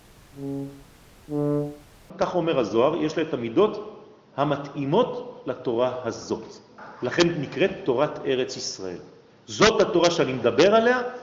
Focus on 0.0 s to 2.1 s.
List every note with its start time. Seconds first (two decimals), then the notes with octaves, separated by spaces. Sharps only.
0.35 C#3
1.30 D3